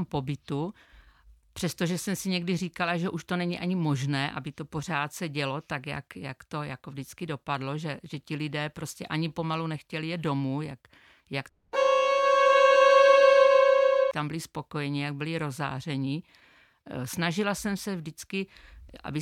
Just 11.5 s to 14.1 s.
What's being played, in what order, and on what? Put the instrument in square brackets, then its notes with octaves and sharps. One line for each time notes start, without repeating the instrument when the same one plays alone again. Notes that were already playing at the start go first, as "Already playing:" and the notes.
[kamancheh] C5 C#5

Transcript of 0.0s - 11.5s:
pobytu Přestože jsem si někdy říkala, že už to není ani možné, aby to pořád se dělo tak, jak, jak to jako vždycky dopadlo, že, že ti lidé prostě ani pomalu nechtěli je domů, jak, jak